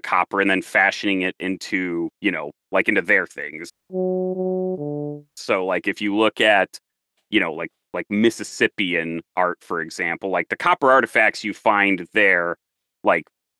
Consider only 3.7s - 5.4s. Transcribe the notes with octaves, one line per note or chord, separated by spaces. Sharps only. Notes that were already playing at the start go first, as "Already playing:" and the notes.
F#3
F#3
D3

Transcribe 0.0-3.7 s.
copper and then fashioning it into, you know, like into their things.